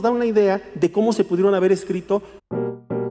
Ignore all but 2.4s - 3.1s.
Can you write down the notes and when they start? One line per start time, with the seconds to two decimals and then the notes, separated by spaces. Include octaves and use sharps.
2.51 B2 G3 A#3
2.90 B2 G3 A#3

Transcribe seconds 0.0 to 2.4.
da una idea de cómo se pudieron haber escrito